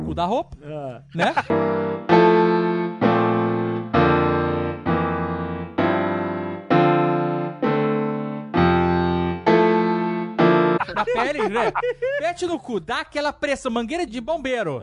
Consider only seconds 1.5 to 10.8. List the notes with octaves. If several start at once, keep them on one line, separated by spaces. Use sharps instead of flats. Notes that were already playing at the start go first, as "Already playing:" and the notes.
Already playing: G2 E3 A#3 E4 A#4
F3 A3 E4 A4
A#2 F3 A3 C4
F2 D3 F3 A#3
F2 E3 A#3
G2 F3 C4 E4
D3 F3 C4 F4
D3 A3 C4
F2 C3 F3
F3 A3 E4 A4
D3 F3 A#3 E4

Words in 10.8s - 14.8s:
Na pele, né? Mete no cu, dá aquela pressão, mangueira de bombeiro.